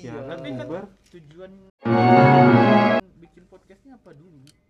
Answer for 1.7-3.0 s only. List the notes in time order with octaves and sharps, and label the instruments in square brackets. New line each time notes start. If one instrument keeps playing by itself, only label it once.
[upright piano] A#2 [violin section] A#3 C#4 G#4 C#5 F#5
[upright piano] B2
C#3
B2
[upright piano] A#2 [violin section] G#4 C#5 E5 G#5
[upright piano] G#3
A#3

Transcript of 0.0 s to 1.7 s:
siaran Tapi kan tujuan